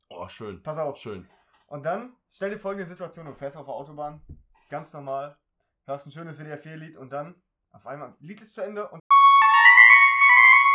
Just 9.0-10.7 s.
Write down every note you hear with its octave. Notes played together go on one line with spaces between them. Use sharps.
C#6
A5
A#5
B5
C6
C#6
C#6
B5
C6
C#6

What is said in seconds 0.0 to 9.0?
Oh, schön. Pass auf. Schön. Und dann stell dir folgende Situation, du fährst auf der Autobahn, ganz normal, hörst ein schönes WDR 4 Lied und dann auf einmal Lied ist zu Ende und